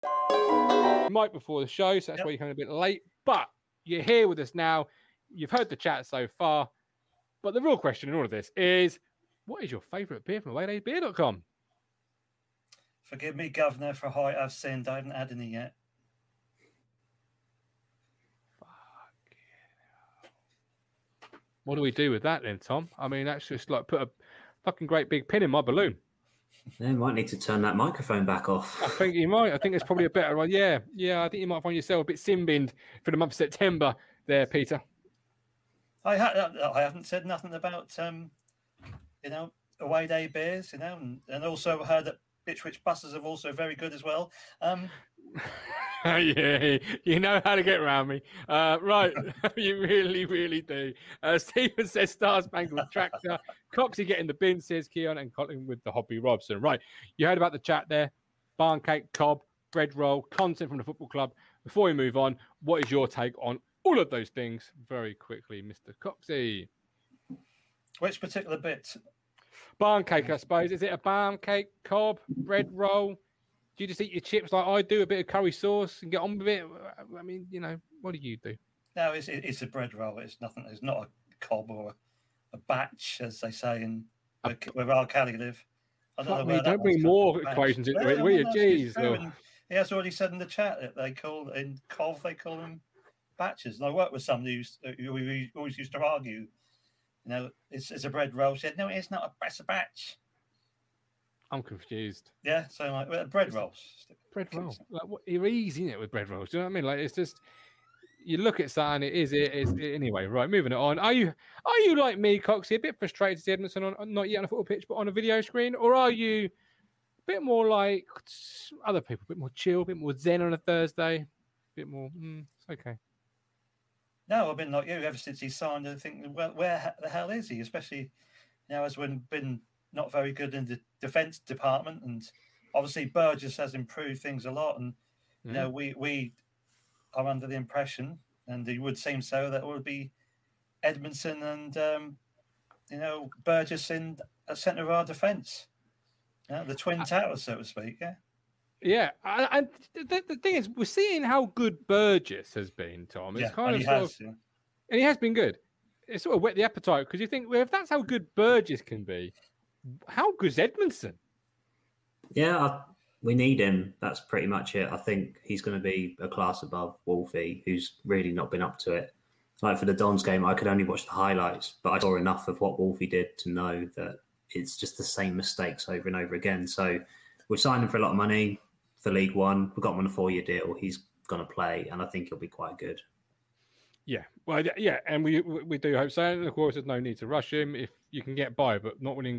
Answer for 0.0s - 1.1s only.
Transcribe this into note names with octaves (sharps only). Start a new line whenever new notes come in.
D5 F#5 C6
G#4 C#5 G5
B3 D#4 F5 B5
F4 F#4 G#4 C5
G4 D5 E5 G5 A#5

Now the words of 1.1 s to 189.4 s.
mic before the show, so that's yep. why you're coming a bit late. But you're here with us now. You've heard the chat so far. But the real question in all of this is what is your favourite beer from AwayDayBeer.com? Forgive me, Governor, for how I've sinned. I haven't had any yet. What do we do with that then, Tom? I mean, that's just like put a fucking great big pin in my balloon. You might need to turn that microphone back off. I think you might. I think it's probably a better one. Yeah, yeah. I think you might find yourself a bit sin for the month of September there, Peter. I, ha- I haven't said nothing about, um, you know, away day beers, you know, and, and also heard that Bitchwich buses are also very good as well. Um, yeah, you know how to get around me. Uh, right, you really, really do. Uh, Stephen says Star Spangled Tractor. Coxie getting the bin, says Keon, and Colin with the Bobby Robson. Right, you heard about the chat there. Barm cake, cob, bread roll, content from the football club. Before we move on, what is your take on all of those things very quickly, Mr. Coxie? Which particular bit? Barm cake, I suppose. Is it a barm cake, cob, bread roll? Do you just eat your chips like I do, a bit of curry sauce and get on with it? I mean, you know, what do you do? No, it's it's a bread roll. It's nothing. It's not a cob or a, batch, as they say in a, where our Cali live. I don't, know don't bring more equations into it, will you? Jeez. He has already said in the chat that they call in Cov they call them batches. And I worked with somebody who we always used to argue, you know, it's, it's a bread roll. She said, no, it's not a, it's a batch. I'm confused. Yeah, so like well, bread rolls. Bread roll. Like what, you're easing it with bread rolls. Do you know what I mean? Like it's just you look at something, it is it is it, anyway. Right, moving it on. Are you are you like me, Coxie, a bit frustrated to see Edmundson on not yet on a football pitch, but on a video screen, or are you a bit more like other people, a bit more chill, a bit more zen on a Thursday, a bit more? Mm, it's okay. No, I've been like you ever since he signed. I think, well, where the hell is he? Especially now, as we've been not very good in the defence department, and obviously Burgess has improved things a lot. And mm. you know, mm. we we are under the impression, and it would seem so, that it would be Edmundson and um, you know Burgess in a centre of our defence, yeah, the twin towers, so to speak. Yeah. Yeah, and the, the, thing is, we're seeing how good Burgess has been, Tom. It's yeah, kind of, has, of, yeah. and he has been good. It's sort of whet the appetite because you think, well, if that's how good Burgess can be, how good's Edmundson? Yeah, I, we need him. That's pretty much it. I think he's going to be a class above Wolfie, who's really not been up to it. Like for the Dons game, I could only watch the highlights, but I saw enough of what Wolfie did to know that it's just the same mistakes over and over again. So we're signing for a lot of money for League One. We've got him on a four year deal. He's going to play, and I think he'll be quite good. Yeah, well, yeah, and we we do hope so. And of course, there's no need to rush him if you can get by, but not winning